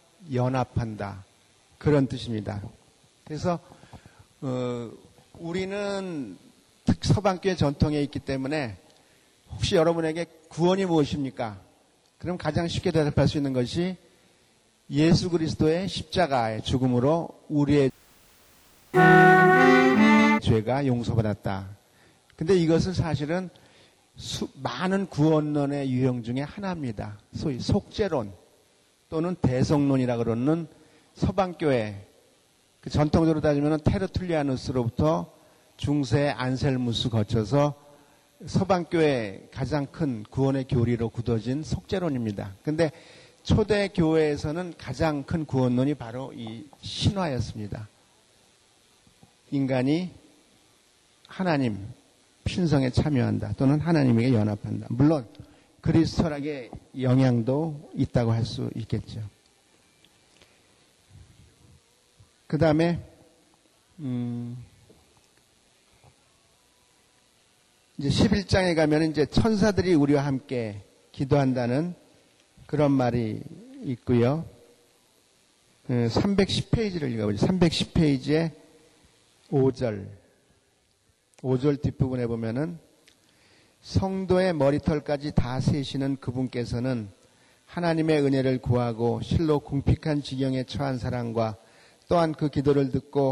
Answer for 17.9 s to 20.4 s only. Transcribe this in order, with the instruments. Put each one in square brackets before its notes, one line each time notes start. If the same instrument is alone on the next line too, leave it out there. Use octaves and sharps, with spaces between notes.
[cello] E3 G3 [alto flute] F#4
[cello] C4 G4
A3 D4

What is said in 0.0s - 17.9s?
연합한다. 그런 뜻입니다. 그래서 어, 우리는 서방교회 전통에 있기 때문에 혹시 여러분에게 구원이 무엇입니까? 그럼 가장 쉽게 대답할 수 있는 것이 예수 그리스도의 십자가의 죽음으로 우리의